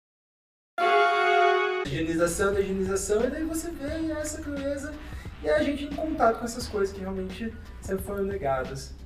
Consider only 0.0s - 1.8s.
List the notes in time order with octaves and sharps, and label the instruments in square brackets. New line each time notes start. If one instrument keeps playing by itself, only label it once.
[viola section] F#4 G#4 [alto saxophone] F5